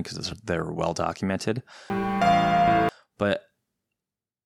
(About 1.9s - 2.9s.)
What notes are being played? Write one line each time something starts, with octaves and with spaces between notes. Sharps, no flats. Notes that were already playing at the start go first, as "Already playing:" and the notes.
Already playing: A2 G3 G5
A1 F5
A2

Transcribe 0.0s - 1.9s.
because they're well documented.